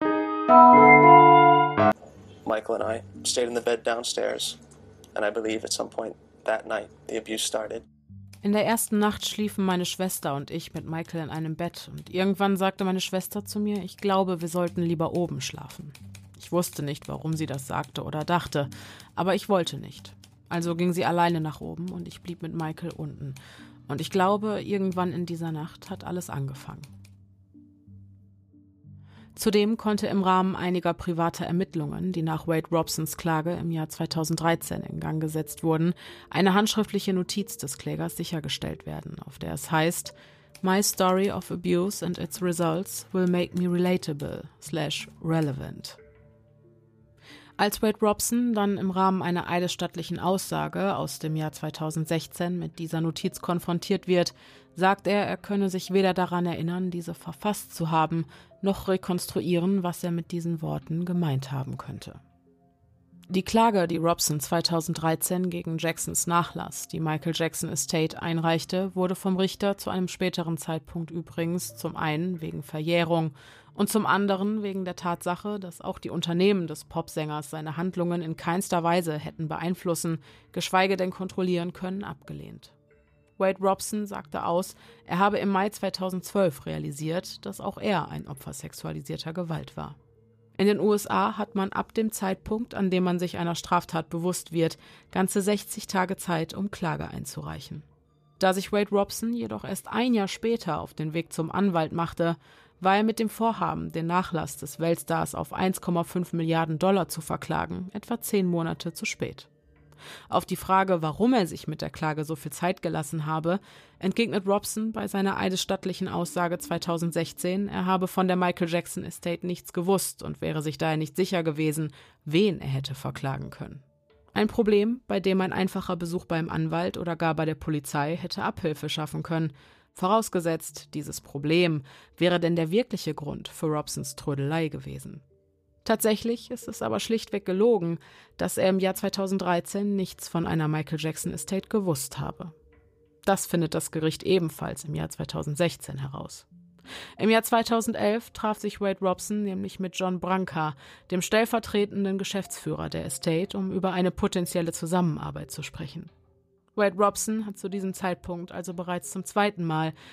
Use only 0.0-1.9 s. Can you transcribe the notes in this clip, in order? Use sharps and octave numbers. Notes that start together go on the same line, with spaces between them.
D#4 G#4 D#6
B3 E5 F#5 B5 E6
D3 A4 C7
F4 F5 B5
G#2 E5 F#5